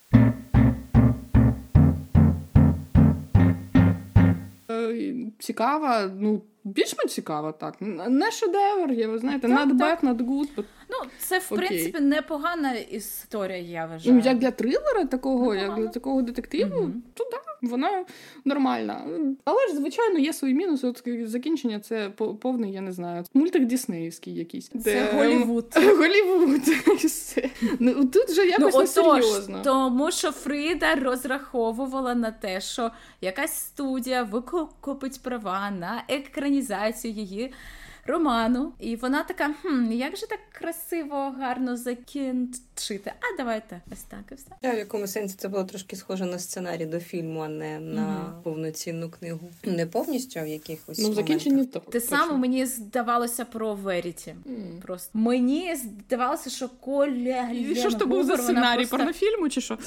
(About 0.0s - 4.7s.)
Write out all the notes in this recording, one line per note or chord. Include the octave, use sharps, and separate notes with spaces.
C2 A#2 A3 C4
C2 A#2 A3 C4
C2 A#2 A3 C4
C2 A#2 A3 C4
F2 D3 A3 C4
F2 D3 A3 C4
F2 D3 A3 C4
F2 D3 A3 C4
G2 F3 C4
G2 F3 C4
G2 F3 C4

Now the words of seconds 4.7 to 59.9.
і цікава? Ну більш-менш цікаво, так. Не шедевр, є, ви знаєте, not bad, not good. But... Ну, це в принципі непогана історія, я вважаю. Як для трилера такого, непогано. як для такого детективу, mm-hmm. то так, вона нормальна. Але ж, звичайно, є свої мінуси. От закінчення це повний, я не знаю. Мультик Діснеївський якийсь. Це де... Голівуд. Голівуд. Ну, Тут же якось ну, серйозно. Тому що Фріда розраховувала на те, що якась студія викупить права на екранізацію її роману. І вона така: хм, як же так красиво, гарно закінчити? А давайте ось так і все. Я в якому сенсі це було трошки схоже на сценарій до фільму, а не на mm-hmm. повноцінну книгу. Не повністю а в якихось. Ну, в закінченні то. Те саме мені здавалося про Веріті. Mm. Просто мені здавалося, що Коля. І Що ж то був за сценарій просто... порнофільму, чи що?